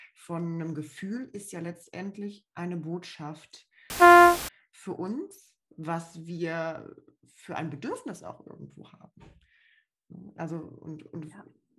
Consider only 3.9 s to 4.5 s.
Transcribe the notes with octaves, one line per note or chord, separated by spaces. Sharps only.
F4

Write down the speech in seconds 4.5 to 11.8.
für uns, was wir für ein Bedürfnis auch irgendwo haben. Also und, und ja.